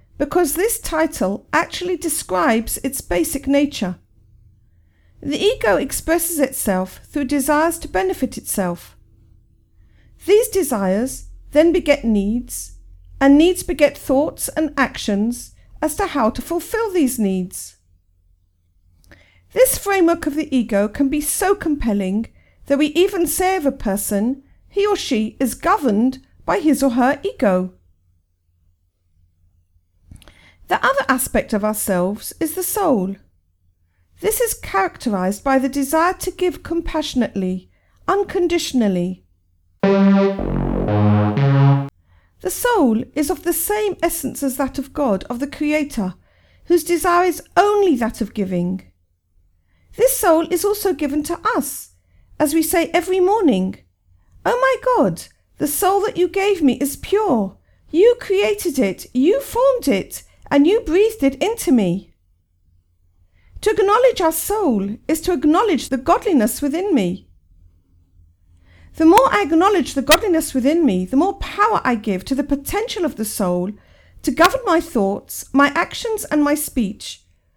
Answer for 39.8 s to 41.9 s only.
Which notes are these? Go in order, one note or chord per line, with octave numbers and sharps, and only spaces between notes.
G3
F#1
G#2
C#3